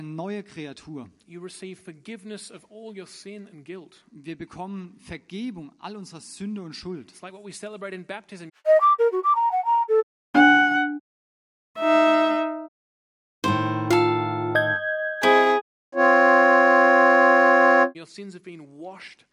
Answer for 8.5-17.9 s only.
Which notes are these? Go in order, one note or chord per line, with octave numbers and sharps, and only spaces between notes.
D#5
D6
A#4
F#4
D6
A#5
F#5
A#5
A4
D4 F#5
D#4 E5
A2 D#3 E4 C5
F4 A4 F5
D#5 G6 G#6
C4 E4 G#4
C4 F4 C#5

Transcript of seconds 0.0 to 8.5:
neue Kreatur. You receive forgiveness of all your sin and guilt. Wir bekommen Vergebung all unserer Sünde und Schuld. It's like what we celebrate in baptism.